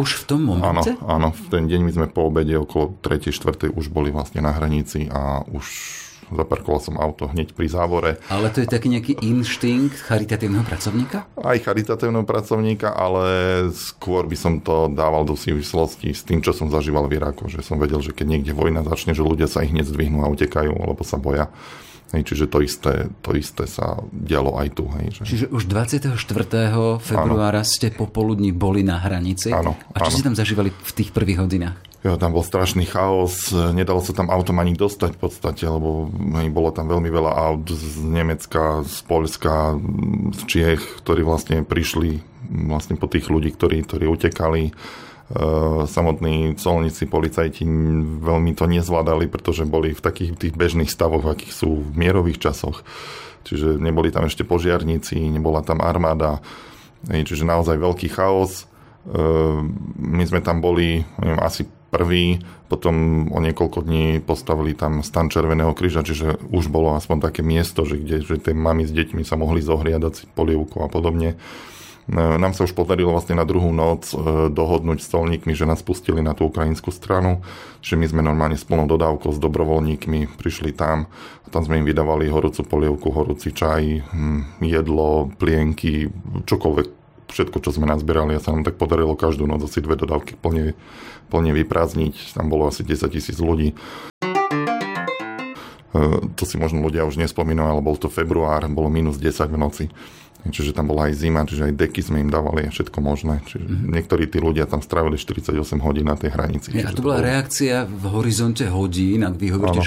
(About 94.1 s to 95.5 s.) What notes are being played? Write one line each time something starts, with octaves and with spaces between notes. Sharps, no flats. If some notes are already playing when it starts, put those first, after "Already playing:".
F#3
G4
D3
A#3
G3
F2
C5
A2
C4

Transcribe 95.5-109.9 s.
To si možno ľudia už nespomínajú, ale bol to február, bolo minus 10 v noci. Čiže tam bola aj zima, čiže aj deky sme im dávali a všetko možné. Čiže mm-hmm. niektorí tí ľudia tam strávili 48 hodín na tej hranici. Ja, a to bola to bolo... reakcia v horizonte hodín, ak vy hovoríte, ano.